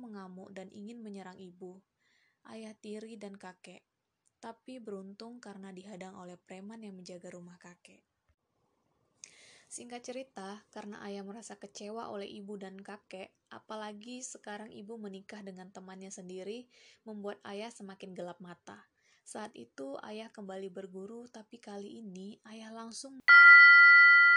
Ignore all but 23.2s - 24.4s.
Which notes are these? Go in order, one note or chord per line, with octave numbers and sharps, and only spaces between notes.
F6 B6